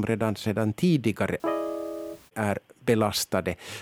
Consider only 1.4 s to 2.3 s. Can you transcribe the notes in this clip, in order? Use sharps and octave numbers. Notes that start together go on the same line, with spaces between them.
E4 G#4 D5 D#5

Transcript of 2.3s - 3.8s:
är belastade